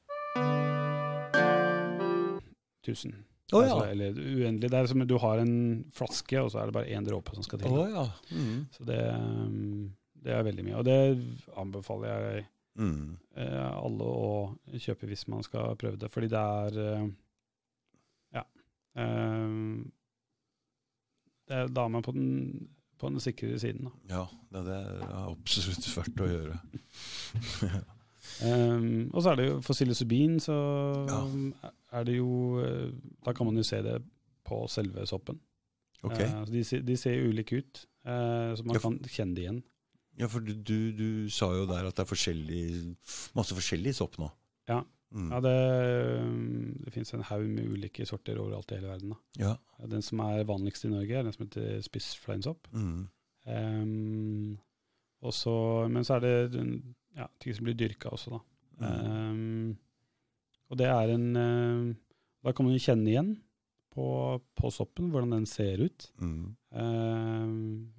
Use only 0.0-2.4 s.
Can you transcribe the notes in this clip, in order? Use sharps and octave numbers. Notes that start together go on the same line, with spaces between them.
D5
D3 B3
D3 F3 A#3 D4 D5 G6
G3 F4